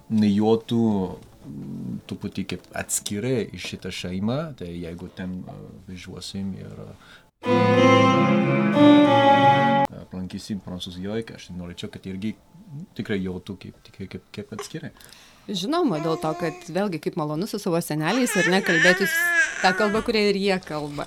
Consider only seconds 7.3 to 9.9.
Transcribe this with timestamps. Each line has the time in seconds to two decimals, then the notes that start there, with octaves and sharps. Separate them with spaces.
7.43 A2 F3 G#3 B3
7.76 A2 E3 G3 C4
8.09 C#3 F3 G#3
8.41 C#3 E3 G#3
8.74 A#2 F#3 A#3 D4
9.07 A#2 F#3 A#3 C#4
9.39 C#3 F#3 A#3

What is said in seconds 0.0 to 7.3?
nejotų truputį kaip atskirai iš šitą šeimą, tai jeigu ten uh, važiuosim ir uh,